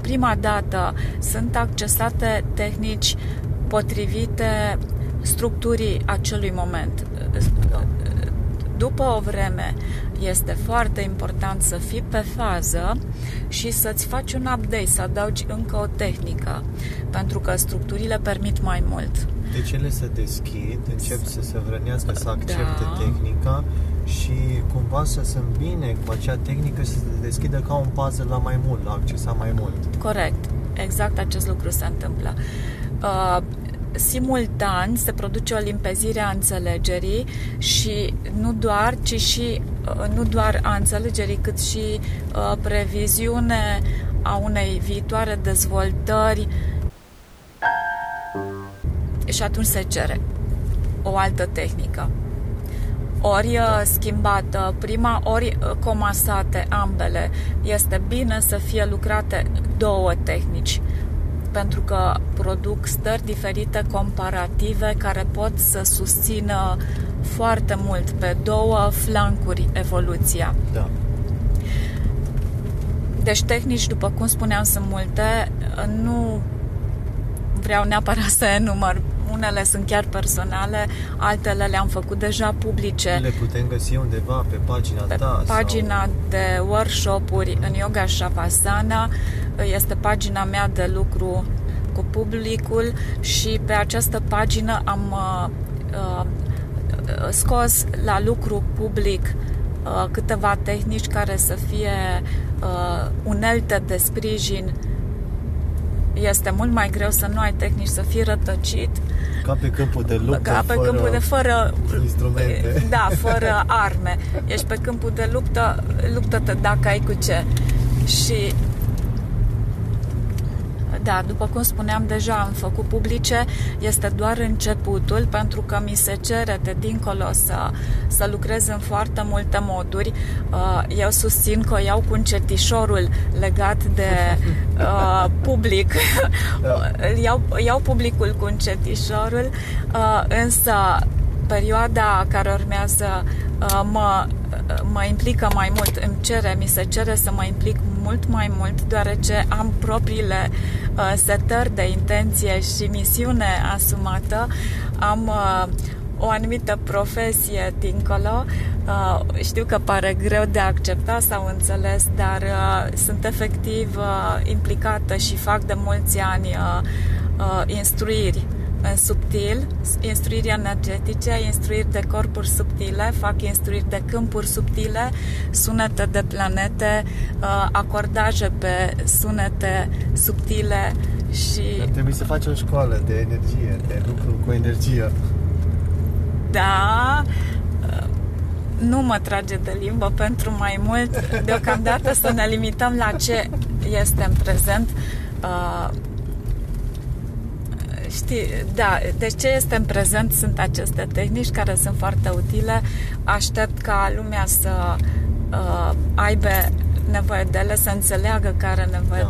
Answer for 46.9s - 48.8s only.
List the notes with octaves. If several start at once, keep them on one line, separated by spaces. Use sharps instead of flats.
F5 F#5 A5 A#5 G6 G#6
G2